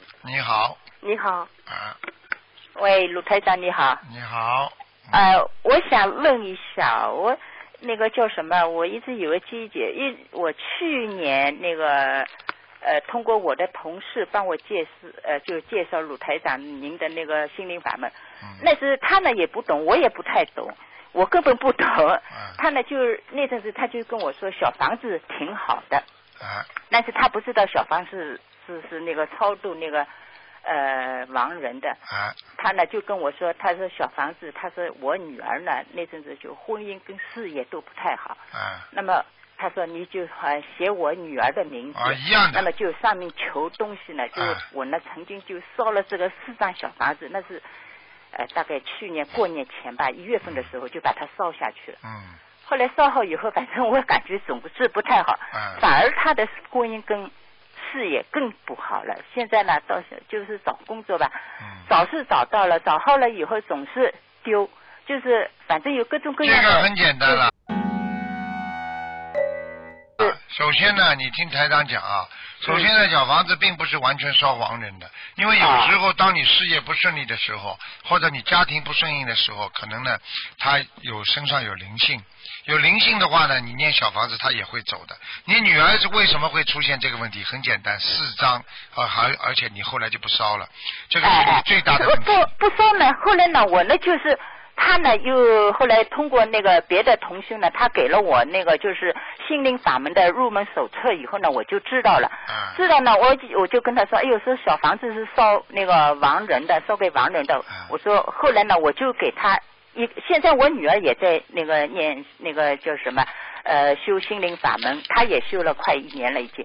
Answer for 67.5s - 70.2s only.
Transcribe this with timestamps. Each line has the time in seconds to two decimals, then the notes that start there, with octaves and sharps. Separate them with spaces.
67.69 E2 F#3 G3 A3 F#5
69.35 C#5 D5 B6